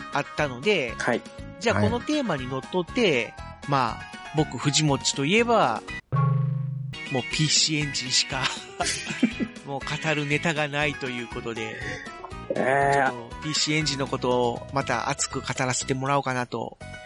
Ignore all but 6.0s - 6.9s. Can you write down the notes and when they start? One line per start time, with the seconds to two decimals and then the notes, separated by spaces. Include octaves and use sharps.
6.13 C3 D#3 C#6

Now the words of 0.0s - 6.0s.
あったので、はい。じゃあはいこのテーマにのっとって、まあ、僕、藤持といえば、